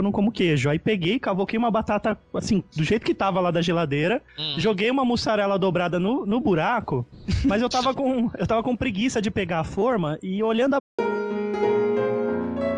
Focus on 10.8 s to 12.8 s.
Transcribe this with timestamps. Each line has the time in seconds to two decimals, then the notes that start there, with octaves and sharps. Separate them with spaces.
10.99 G#3 A#4
11.30 G#3
11.54 G#4
11.63 A#2 A#4
11.97 A#2 C5
12.28 F2
12.56 C#5
12.61 E5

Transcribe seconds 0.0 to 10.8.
não como queijo. Aí peguei, cavoquei uma batata, assim, do jeito que tava lá da geladeira, Hum. joguei uma mussarela dobrada no, no buraco, mas eu tava com eu tava com preguiça de pegar a forma e olhando a